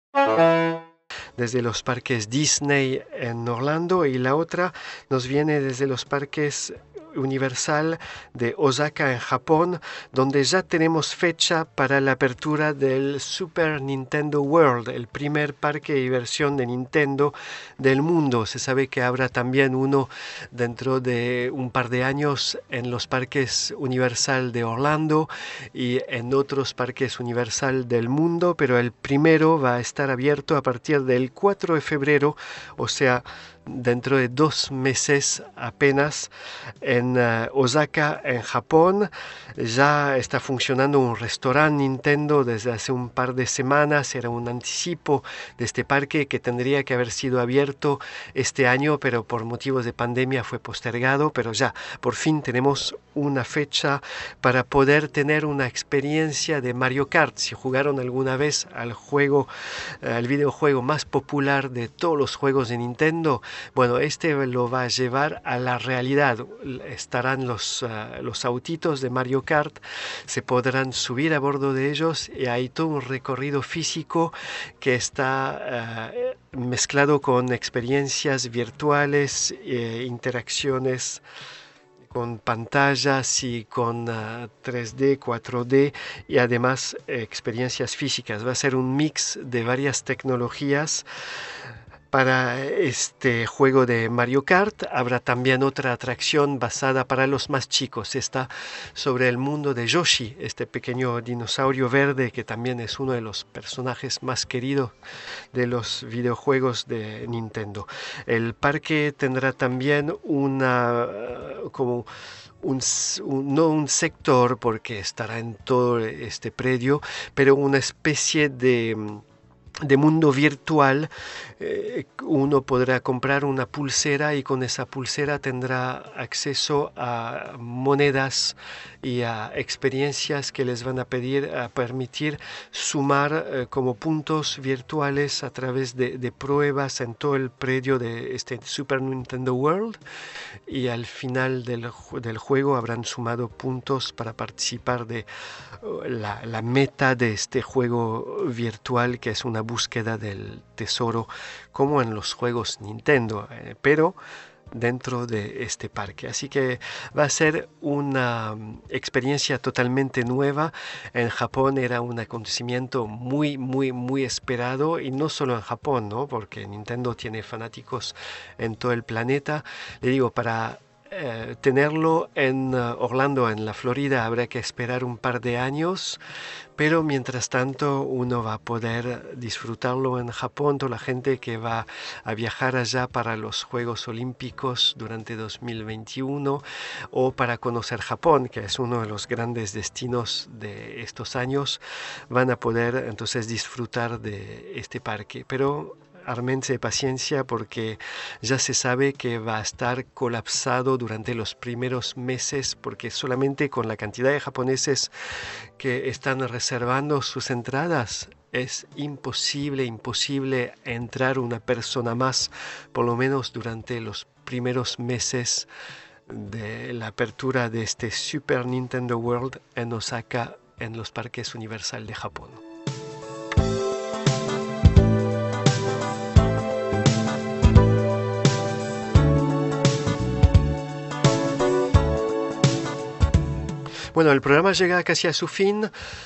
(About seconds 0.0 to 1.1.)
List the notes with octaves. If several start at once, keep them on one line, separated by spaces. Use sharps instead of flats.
C#4
A2
E3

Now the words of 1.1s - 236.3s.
desde los parques Disney en Orlando y la otra nos viene desde los parques Universal de Osaka en Japón, donde ya tenemos fecha para la apertura del Super Nintendo World, el primer parque de diversión de Nintendo del mundo. Se sabe que habrá también uno dentro de un par de años en los parques Universal de Orlando y en otros parques Universal del mundo, pero el primero va a estar abierto a partir del 4 de febrero, o sea, dentro de dos meses apenas en eh, Osaka, en Japón. Ya está funcionando un restaurante Nintendo desde hace un par de semanas. Era un anticipo de este parque que tendría que haber sido abierto este año, pero por motivos de pandemia fue postergado. Pero ya, por fin tenemos una fecha para poder tener una experiencia de Mario Kart. Si jugaron alguna vez al juego, al videojuego más popular de todos los juegos de Nintendo, bueno, este lo va a llevar a la realidad. Estarán los, ah, los autitos de Mario Kart, se podrán subir a bordo de ellos y hay todo un recorrido físico que está ah, mezclado con experiencias virtuales, eh, interacciones con pantallas y con 3D, ah, 4D y además experiencias físicas. Va a ser un mix de varias tecnologías para este juego de Mario Kart habrá también otra atracción basada para los más chicos. Está sobre el mundo de Yoshi, este pequeño dinosaurio verde que también es uno de los personajes más queridos de los videojuegos de Nintendo. El parque tendrá también una como un, no un sector porque estará en todo este predio, pero una especie de de mundo virtual, eh, uno podrá comprar una pulsera y con esa pulsera tendrá acceso a monedas y a experiencias que les van a permitir sumar eh, como puntos virtuales a través de, pruebas en todo el predio de este Super Nintendo World. Y al final del, juego habrán sumado puntos para participar de la, la meta de este juego virtual que es una búsqueda del tesoro como en los juegos Nintendo, eh, pero dentro de este parque. Así que va a ser una mm, experiencia totalmente nueva. En Japón era un acontecimiento muy, muy, muy esperado y no solo en Japón, ¿no? porque Nintendo tiene fanáticos en todo el planeta. Le digo, para eh, tenerlo en eh, Orlando, en la Florida, habrá que esperar un par de años, pero mientras tanto uno va a poder disfrutarlo en Japón, toda la gente que va a viajar allá para los Juegos Olímpicos durante 2021 o para conocer Japón, que es uno de los grandes destinos de estos años, van a poder entonces disfrutar de este parque. Pero armense paciencia porque ya se sabe que va a estar colapsado durante los primeros meses porque solamente con la cantidad de japoneses que están reservando sus entradas es imposible, imposible entrar una persona más, por lo menos durante los primeros meses de la apertura de este Super Nintendo World en Osaka, en los parques Universal de Japón. Bueno, el programa llega casi a su fin.